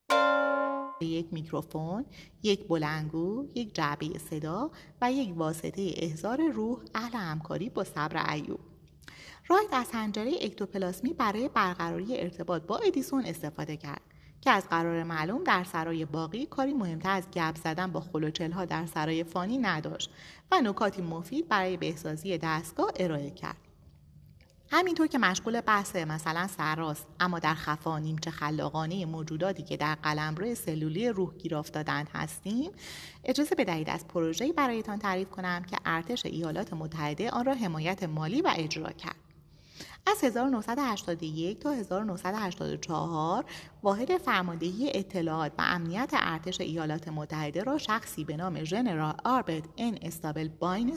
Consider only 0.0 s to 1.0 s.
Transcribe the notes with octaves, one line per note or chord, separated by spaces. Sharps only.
C#4 A#4 C5 D5 F5 C6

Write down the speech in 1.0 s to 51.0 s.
یک میکروفون، یک بلندگو، یک جعبه صدا و یک واسطه احضار روح اهل همکاری با صبر ایوب. رایت از هنجره اکتوپلاسمی برای برقراری ارتباط با ادیسون استفاده کرد که از قرار معلوم در سرای باقی کاری مهمتر از گپ زدن با خلوچلها در سرای فانی نداشت و نکاتی مفید برای بهسازی دستگاه ارائه کرد. همینطور که مشغول بحث مثلا سراست اما در خفا نیمچه خلاقانه موجوداتی که در قلمرو سلولی روح گیر افتادند هستیم اجازه بدهید از پروژه‌ای برایتان تعریف کنم که ارتش ایالات متحده آن را حمایت مالی و اجرا کرد. از 1981 تا 1984 واحد فرماندهی اطلاعات و امنیت ارتش ایالات متحده را شخصی به نام ژنرال آربرت ان استابل باین